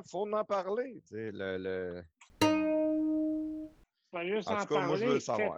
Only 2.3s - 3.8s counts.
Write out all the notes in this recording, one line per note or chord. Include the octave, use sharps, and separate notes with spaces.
D#4